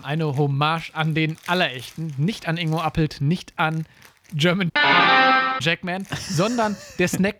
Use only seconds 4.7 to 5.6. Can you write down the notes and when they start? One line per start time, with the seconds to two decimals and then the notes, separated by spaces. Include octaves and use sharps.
4.76 D4
4.84 C#3
4.92 F3
5.00 G4
5.08 C4